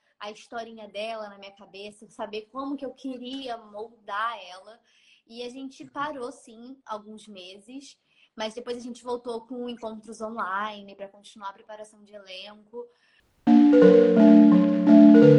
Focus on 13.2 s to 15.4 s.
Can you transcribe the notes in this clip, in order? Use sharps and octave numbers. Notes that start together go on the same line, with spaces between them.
A#3 D4
B4
F#3 A#4
A3 D4
F#3
A3 D4
A#4
D3 B4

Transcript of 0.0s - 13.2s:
a historinha dela na minha cabeça, saber como que eu queria moldar ela. E a gente parou sim alguns meses, mas depois a gente voltou com encontros online para continuar a preparação de elenco.